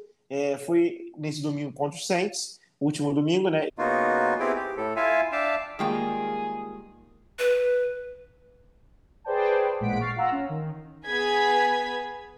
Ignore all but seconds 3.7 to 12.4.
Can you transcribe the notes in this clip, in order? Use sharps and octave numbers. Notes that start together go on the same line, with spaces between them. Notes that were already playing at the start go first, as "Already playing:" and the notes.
C#3 A#3 B3 D#4 F4 F#4
B3 C4 E4 G4 G#4 G5
G4
A2 A4
E4 F4 E5 F5 G#5
D4 E5 F5 G5 A5
D#3 G3 G#3 A#3 F4 G#4 G5
B4
G#4 B4 C5 D5 G5 A5
A1 A#2 G#3 F#5 B6 D7
C#6 F6 A6 C7
F4 F#5 A#5 E6
C#4
D#3
B3 G#4 B4 G#5 G#6 B6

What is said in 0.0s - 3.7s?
É, foi nesse domingo contra o Saints, último domingo, né?